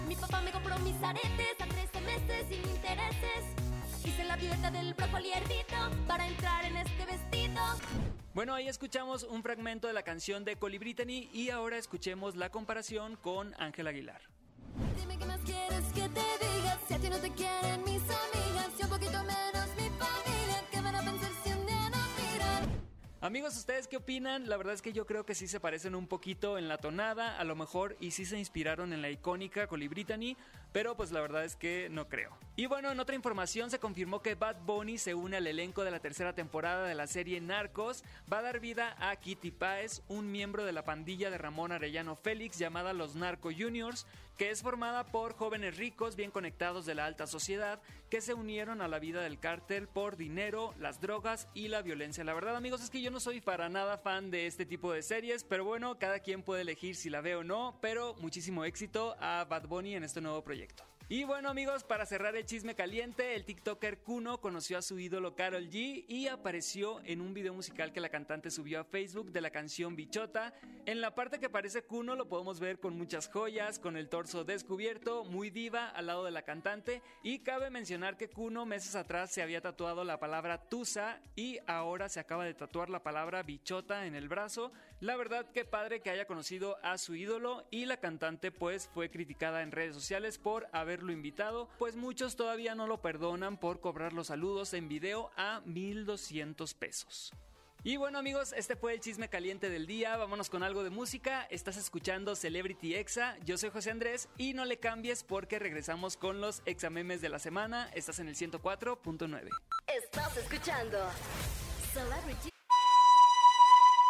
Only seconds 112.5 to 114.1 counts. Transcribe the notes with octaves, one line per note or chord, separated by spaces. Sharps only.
B5